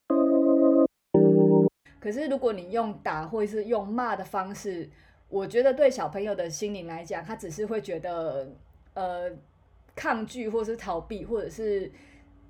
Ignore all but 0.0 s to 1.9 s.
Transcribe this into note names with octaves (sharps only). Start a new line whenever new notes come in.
C#4 E4 C5 D#5
E3 G3 D4 G4 A#4